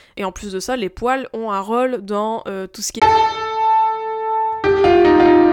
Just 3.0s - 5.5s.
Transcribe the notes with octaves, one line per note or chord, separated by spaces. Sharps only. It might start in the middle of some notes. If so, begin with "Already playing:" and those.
A4
G4
F4
D#4
F4
D#4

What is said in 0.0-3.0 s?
Et en plus de ça, les poils ont un rôle dans euh, tout ce qui